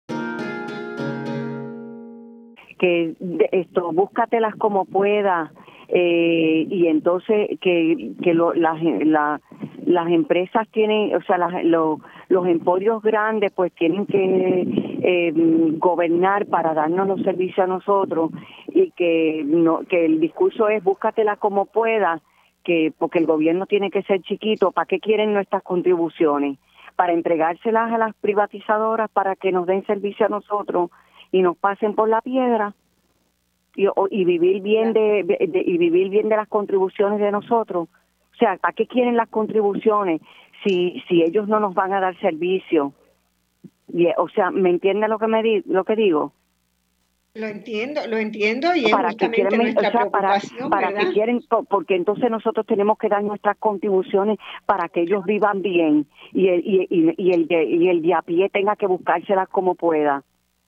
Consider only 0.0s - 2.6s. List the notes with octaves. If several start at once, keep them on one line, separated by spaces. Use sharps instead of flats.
F3 A#3 D#4 A#4
G#3 F4 G#4
G#3 F4 G#4
C#3 A#3 D#4 G#4
C#3 A#3 D#4 G#4